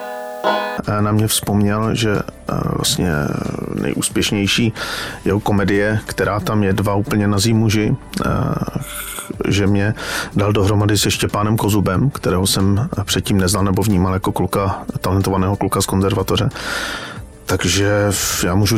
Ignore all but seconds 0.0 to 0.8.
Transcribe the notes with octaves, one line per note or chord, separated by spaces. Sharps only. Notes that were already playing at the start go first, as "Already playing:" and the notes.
Already playing: G#3 B3
G#3 B3 D#4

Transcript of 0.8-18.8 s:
na mě vzpomněl, že vlastně nejúspěšnější jeho komedie, která tam je dva úplně nazí muži, že mě dal dohromady se Štěpánem Kozubem, kterého jsem předtím neznal nebo vnímal jako kluka, talentovaného kluka z konzervatoře. Takže já můžu